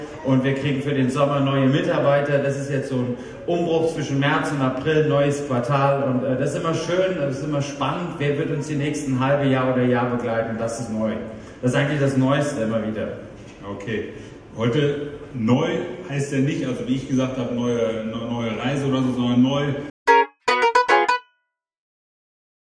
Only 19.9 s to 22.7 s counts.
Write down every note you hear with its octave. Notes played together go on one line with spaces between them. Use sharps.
C#4 G#4 A#4
B3 F#4 B4
A#4
B4
B3 F4 G#4 C#5
B4